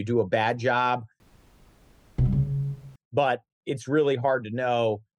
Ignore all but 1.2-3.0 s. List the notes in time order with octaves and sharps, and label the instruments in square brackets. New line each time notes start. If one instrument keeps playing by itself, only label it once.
[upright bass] B2
G3
C#3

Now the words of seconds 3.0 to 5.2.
But it's really hard to know